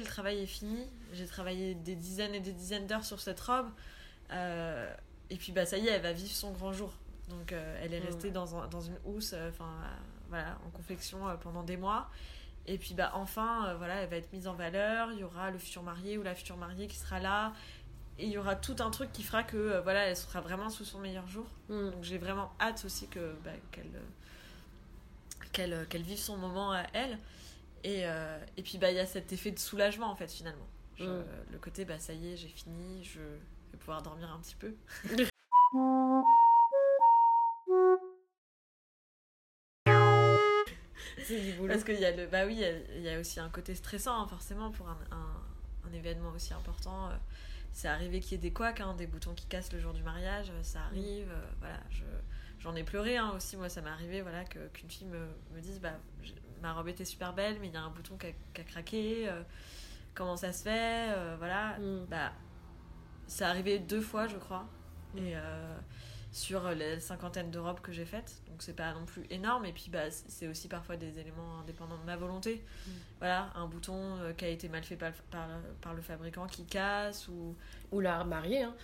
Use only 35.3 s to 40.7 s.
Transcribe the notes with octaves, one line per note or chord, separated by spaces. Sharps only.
B5
C4
A#5
C#5
A#5
F#4
A#2 G#4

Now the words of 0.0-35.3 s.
le travail est fini. J'ai travaillé des dizaines et des dizaines d'heures sur cette robe. Euh, et puis, bah, ça y est, elle va vivre son grand jour. Donc, euh, elle est Mm. restée dans, un- dans une housse, enfin, euh, voilà, en confection pendant des mois. Et puis, bah, enfin, euh, voilà, elle va être mise en valeur. Il y aura le futur marié ou la future mariée qui sera là. Et il y aura tout un truc qui fera que, euh, voilà, elle sera vraiment sous son meilleur jour. Mm. Donc j'ai vraiment hâte aussi que bah, qu'elle euh, qu'elle qu'elle vive son moment à elle. Et, et puis bah il y a cet effet de soulagement en fait finalement. Je- Mm. Le côté bah ça y est j'ai fini, je vais pouvoir dormir un petit peu.